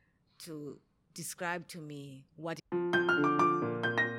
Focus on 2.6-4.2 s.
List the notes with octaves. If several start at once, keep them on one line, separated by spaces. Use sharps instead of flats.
F3
F3 G6
F6
D3
D6
F3 D6
A#2
A#2 G6
A#6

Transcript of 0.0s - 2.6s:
to described to me what